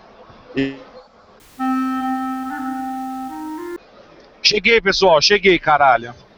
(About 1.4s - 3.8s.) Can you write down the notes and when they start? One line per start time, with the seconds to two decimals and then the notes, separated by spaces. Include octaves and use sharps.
1.59 C4
2.01 C4
2.44 C4
2.51 D4
2.58 C4
3.29 D#4
3.58 F4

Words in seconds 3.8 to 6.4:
Cheguei, pessoal, cheguei, caralho.